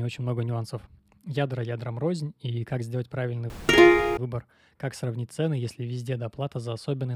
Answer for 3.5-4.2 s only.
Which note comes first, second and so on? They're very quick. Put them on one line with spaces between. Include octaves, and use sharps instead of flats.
A#4 G#4 F4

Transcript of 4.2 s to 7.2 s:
выбор, как сравнить цены, если везде доплата за особенный